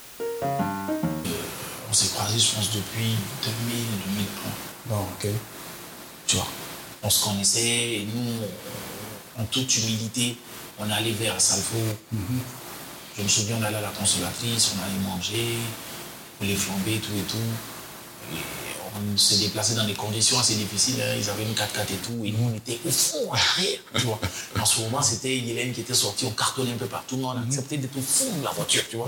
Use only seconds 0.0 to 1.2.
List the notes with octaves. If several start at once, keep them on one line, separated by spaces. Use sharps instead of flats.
A#4
C#3
G2
D#4
D#2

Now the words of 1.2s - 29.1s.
euh, on s'est croisés, je pense, depuis 2000, 2001. Ok. Tu vois, on se connaissait et nous, on- en toute humilité, on allait vers Salfo. Je me souviens, on allait à la consolatrice, on allait manger, les flamber, tout et tout. Et on se déplaçait dans des conditions assez difficiles. hein. Ils avaient une 4x4 et tout. Et nous, on était au fond, à l'arrière. Tu vois. En ce moment, c'était Hélène qui était sortie. On cartonnait un peu partout. Mais on acceptait d'être au fond de la voiture, tu vois.